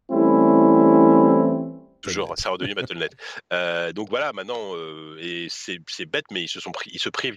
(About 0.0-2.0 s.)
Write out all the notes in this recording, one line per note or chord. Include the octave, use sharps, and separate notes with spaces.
E3 G3 A3 C4 C#4 E4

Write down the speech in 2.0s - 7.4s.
toujours, c'est redevenu Battle.net. Euh, donc voilà, maintenant, euh, et c'est bête, mais ils se sont ils se privent